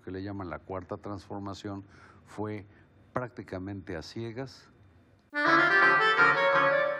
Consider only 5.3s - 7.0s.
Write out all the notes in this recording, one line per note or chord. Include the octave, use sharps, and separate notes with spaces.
D4
D3 F3 C#4 E4
F4
G4
D3 F3 C#4 G4
A4
D3 F3 C#4 A#4
C#5
D3 F3 C#4 C#5
D5